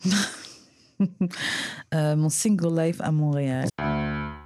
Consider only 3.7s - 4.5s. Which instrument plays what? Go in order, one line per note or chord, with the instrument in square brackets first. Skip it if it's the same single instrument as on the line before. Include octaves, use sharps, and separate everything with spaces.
[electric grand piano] D2